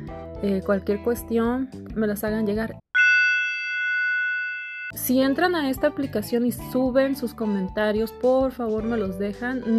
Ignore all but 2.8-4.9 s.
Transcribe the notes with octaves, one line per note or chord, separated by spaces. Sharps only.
F#6 C7 E7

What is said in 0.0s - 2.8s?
eh, cualquier cuestión, me las hagan llegar.